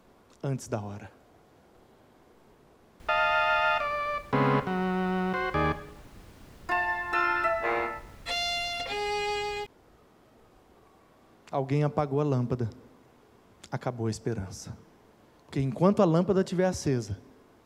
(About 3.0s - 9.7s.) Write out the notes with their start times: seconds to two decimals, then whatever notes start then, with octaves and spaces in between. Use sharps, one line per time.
3.09 D#5 F5 A5
3.80 D5
4.33 C#3 G#3 B3 C4
4.67 F#3
5.34 F#4 C5
5.54 D#2 G#4 D5
6.69 F4 A5
7.13 D4 F4 A5 E6
7.44 E5
7.62 E2 A#2
8.26 F5
8.88 G#4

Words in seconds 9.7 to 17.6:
Alguém apagou a lâmpada, acabou a esperança. Porque enquanto a lâmpada estiver acesa,